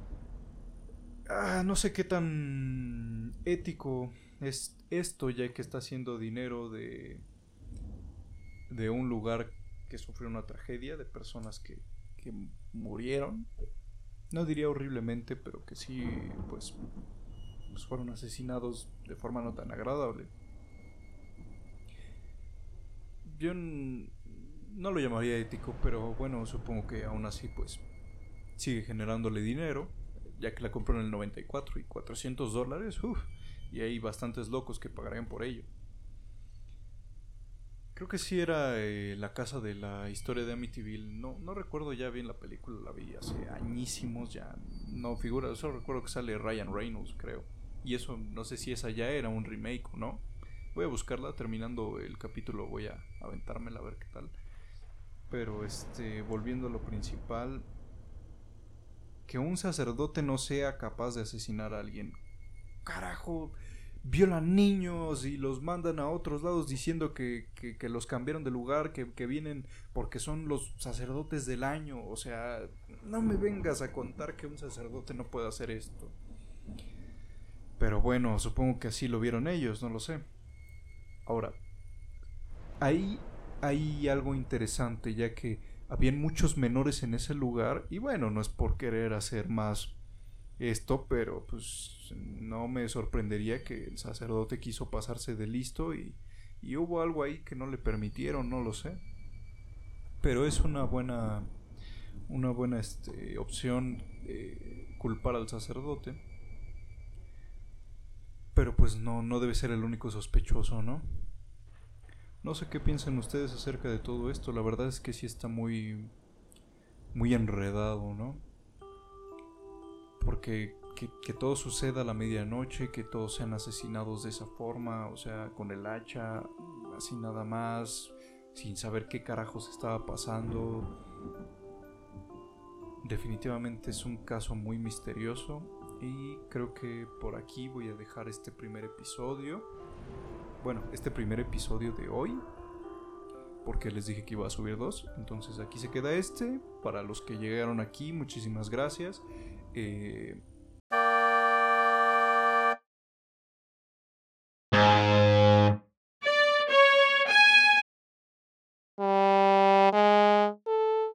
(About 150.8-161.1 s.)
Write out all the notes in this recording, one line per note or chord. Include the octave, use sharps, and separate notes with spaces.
A#3 D5 G5
G#2
D5
C#5
G#5
G3
G#3
A4